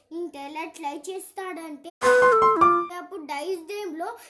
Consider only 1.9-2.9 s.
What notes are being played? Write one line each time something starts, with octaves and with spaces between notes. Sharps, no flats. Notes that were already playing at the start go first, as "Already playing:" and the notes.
B4 C6
C6
A4
C6
E4
F4 D6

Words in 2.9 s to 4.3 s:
అప్పుడు డైస్ గేమ్లో